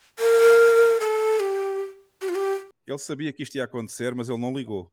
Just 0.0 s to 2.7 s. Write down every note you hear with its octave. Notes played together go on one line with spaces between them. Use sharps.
A#4
A4
G4
G4
F4
G4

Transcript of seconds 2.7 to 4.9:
ele sabia que isto ia acontecer, mas ele não ligou.